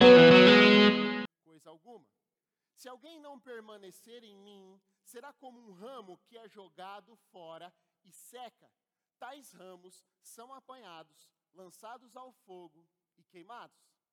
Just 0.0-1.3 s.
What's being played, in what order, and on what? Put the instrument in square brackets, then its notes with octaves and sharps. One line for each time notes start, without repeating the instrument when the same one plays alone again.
[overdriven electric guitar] F#3 [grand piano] B3
[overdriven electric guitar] E3
F#3
G#3